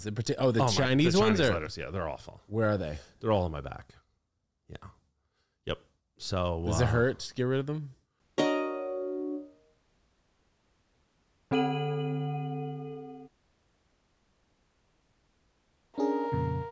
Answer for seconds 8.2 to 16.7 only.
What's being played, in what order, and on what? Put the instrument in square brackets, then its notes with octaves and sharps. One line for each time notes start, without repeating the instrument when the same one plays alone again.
[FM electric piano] D4 F#4 C#5 [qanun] A#4 D#5
[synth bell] D3 C4 A4 F#5 D#7 F#7
[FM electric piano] C#4 D4 G#4 [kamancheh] A#4
[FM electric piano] F2 A#2 C#3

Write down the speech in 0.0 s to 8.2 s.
In parti- oh, the Oh my- Chinese the ones Chinese are. letters, yeah, they're awful. Where are they? They're all on my back. Yeah. Yep. So Does uh, it hurt to get rid of them?